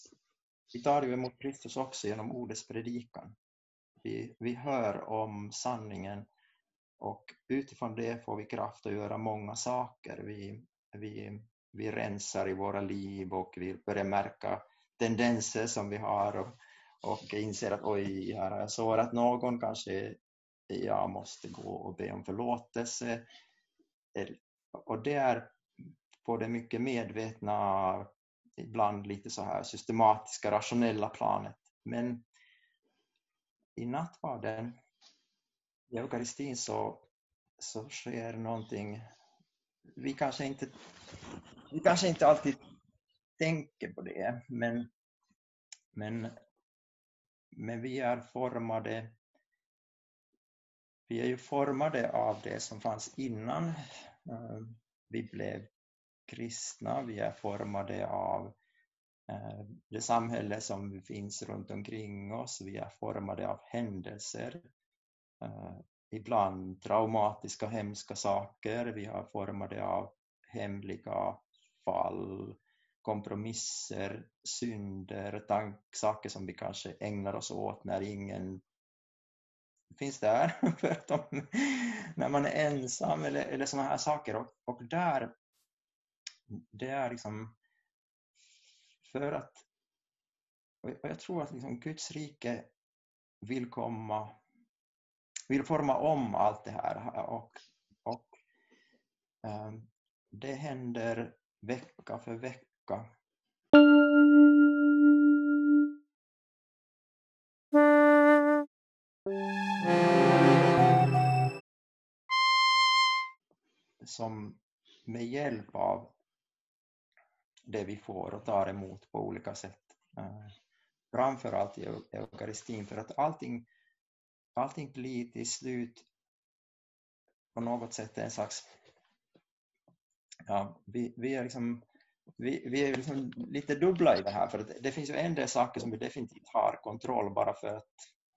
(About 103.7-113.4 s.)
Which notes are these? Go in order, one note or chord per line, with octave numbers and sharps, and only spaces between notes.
D4 F6
D4
G3 G#5 A5
C#3 E3 F3 G4
C3 F#5 E7
F#5
C6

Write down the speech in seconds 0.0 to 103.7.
vi tar ju emot Kristus också genom ordets predikan. Vi, vi hör om sanningen och utifrån det får vi kraft att göra många saker. Vi, vi, vi rensar i våra liv och vi börjar märka tendenser som vi har och, och inser att oj, här har jag sårat någon, kanske jag måste gå och be om förlåtelse. Och det är på det mycket medvetna, ibland lite så här systematiska, rationella planet. Men i nattvarden, i eukaristin, så, så sker någonting vi kanske inte, vi kanske inte alltid tänker på det, men, men, men vi är formade vi är ju formade av det som fanns innan eh, vi blev kristna, vi är formade av eh, det samhälle som finns runt omkring oss, vi är formade av händelser, eh, ibland traumatiska, hemska saker, vi är formade av hemliga fall, kompromisser, synder, tank, saker som vi kanske ägnar oss åt när ingen finns där. För att de, när man är ensam eller, eller sådana här saker. Och, och där, det är liksom för att, och jag tror att liksom Guds rike vill komma, vill forma om allt det här och, och um, det händer vecka för vecka